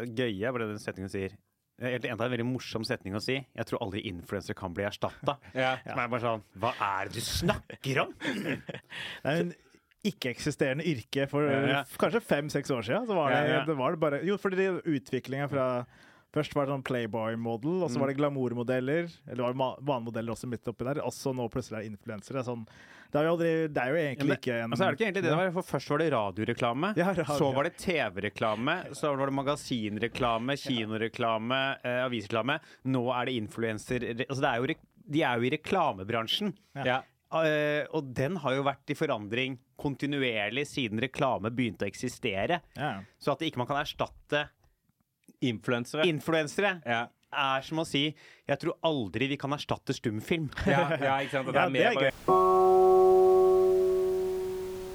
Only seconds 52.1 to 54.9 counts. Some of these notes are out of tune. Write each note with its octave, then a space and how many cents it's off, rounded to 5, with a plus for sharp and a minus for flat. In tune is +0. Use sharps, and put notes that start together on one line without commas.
F#3 +15 E5 +0 C#6 +0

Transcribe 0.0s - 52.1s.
Det gøye er bare den setningen sier Helt enda det en veldig morsom setning å si. Jeg tror aldri influensere kan bli erstatta. Ja. Som er bare sånn Hva er det du snakker om?! Det er en ikke-eksisterende yrke for Ja, ja. kanskje fem-seks år siden. Så var det, Ja, ja. det var det bare Jo, fordi utviklinga fra Først var det sånn Playboy-modell, og så var det glamourmodeller. Eller var det vanemodeller også midt oppi der. Og så nå plutselig er influensere. Sånn. Det, er jo aldri, det er jo Ja, egentlig men, ikke en altså er det ikke egentlig det det var, for Først var det radioreklame, Ja, radio, så var det TV-reklame, så var det magasinreklame, kinoreklame, eh, avisreklame. Nå er det influenser... Altså det er jo, de er jo i reklamebransjen. Ja. Uh, og den har jo vært i forandring kontinuerlig siden reklame begynte å eksistere. ja. Så at ikke man kan erstatte Influensere. influensere, Ja. Er som å si Jeg tror aldri vi kan erstatte stumfilm. Ja, ja, ikke sant? Og Ja, det det er er mer bare.